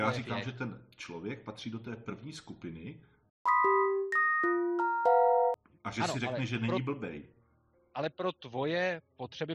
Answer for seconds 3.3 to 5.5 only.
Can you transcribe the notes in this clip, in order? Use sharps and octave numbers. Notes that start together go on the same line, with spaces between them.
B5 C6 D#6 B6
G4
D#6 A#6
F4
A#5 F6
B4 F5 F#5 A#5